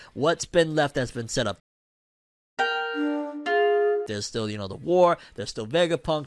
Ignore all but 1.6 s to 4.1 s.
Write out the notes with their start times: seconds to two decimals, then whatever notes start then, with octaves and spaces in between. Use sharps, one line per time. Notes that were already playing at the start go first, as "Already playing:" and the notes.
2.59 A#4 G5
2.95 D4
3.46 F4 G#4